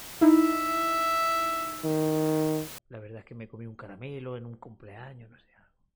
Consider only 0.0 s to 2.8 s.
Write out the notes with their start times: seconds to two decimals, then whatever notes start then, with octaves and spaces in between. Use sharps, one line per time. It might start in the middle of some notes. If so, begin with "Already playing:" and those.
0.21 D#4 E4 E5
1.84 D#3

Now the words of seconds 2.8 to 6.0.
La verdad es que me comí un caramelo en un cumpleaños, no sé.